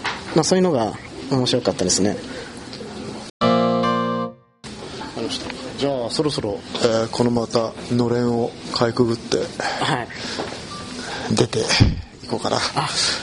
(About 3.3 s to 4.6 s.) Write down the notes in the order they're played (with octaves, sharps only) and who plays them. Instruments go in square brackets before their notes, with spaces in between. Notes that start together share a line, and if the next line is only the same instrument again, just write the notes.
[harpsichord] A#2 F3 A#3 D5 E5
C5 D5